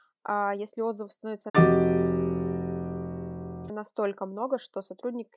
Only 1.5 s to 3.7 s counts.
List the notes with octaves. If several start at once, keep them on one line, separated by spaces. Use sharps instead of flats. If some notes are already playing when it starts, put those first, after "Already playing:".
F1 F#4 G4 D#5 D6 A6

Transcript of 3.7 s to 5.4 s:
настолько много, что сотрудник